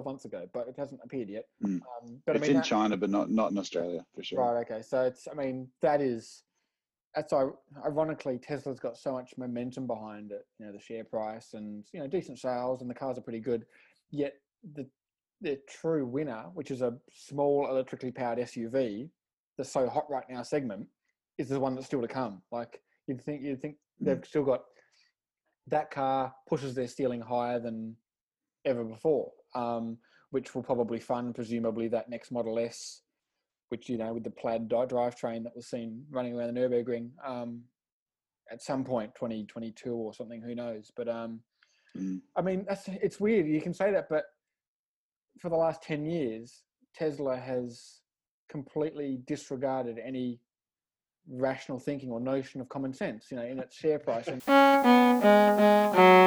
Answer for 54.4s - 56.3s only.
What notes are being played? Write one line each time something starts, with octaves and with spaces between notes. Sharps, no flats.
C#4
B3
G#3
G#3
F#3